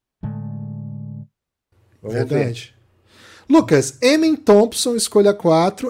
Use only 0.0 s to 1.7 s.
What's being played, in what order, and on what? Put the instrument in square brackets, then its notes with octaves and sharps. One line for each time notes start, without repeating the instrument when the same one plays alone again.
[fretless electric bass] A2 D3 G#3 A3